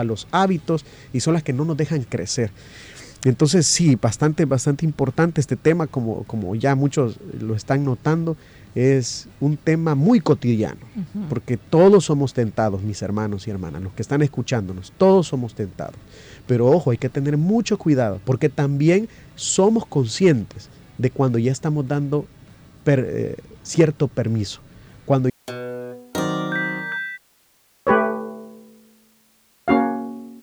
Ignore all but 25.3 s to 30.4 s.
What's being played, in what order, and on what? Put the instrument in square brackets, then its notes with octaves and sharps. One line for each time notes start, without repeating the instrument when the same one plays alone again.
[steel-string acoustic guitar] B2
[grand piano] D#3 F#3 C4 [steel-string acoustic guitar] A#4 D5
[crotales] G6 B6
G6
[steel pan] A3 G4 B4 C#5
A#3 C#4 F#4 F5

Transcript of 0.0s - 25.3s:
a los hábitos y son las que no nos dejan crecer. Entonces sí, bastante, bastante importante este tema, como, como ya muchos lo están notando, es un tema muy cotidiano, porque todos somos tentados, mis hermanos y hermanas, los que están escuchándonos, todos somos tentados. Pero ojo, hay que tener mucho cuidado, porque también somos conscientes de cuando ya estamos dando eh, cierto permiso cuando